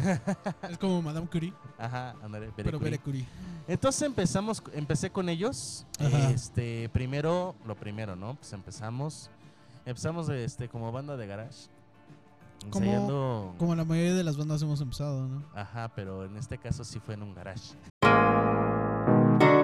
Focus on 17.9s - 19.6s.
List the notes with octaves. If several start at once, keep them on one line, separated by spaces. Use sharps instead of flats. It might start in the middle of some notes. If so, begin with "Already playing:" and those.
A1 G#3 A#3 D#7
B2 D#3 G#3
D3 F#3 F#4 D#5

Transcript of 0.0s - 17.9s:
Es como Madame Curie, Ajá, ándale, Bere pero Curi. Bere Curie. Entonces empezamos, empecé con ellos. Ajá. Este, primero, lo primero, ¿no? Pues empezamos, empezamos este como banda de garage. Como- Ensayando. Como la mayoría de las bandas hemos empezado, ¿no? Ajá, pero en este caso sí fue en un garage.